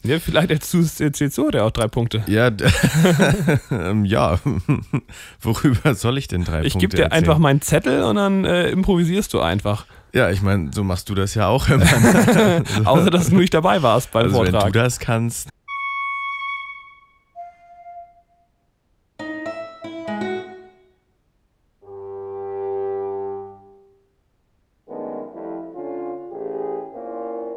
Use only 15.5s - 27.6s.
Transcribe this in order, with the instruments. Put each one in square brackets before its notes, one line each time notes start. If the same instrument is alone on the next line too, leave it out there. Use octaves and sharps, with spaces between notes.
[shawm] C#6
[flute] F5
[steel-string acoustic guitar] D#4
E5
E4
G#3
F#4
[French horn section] G2 G4
[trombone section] F#2 D#3 G#3 A3 B3 D4
F2 F3 G3 A3 E4
D3 C#4 F4
A1 G4 G#4
A#2 A#3 C4 C#4 E4 F4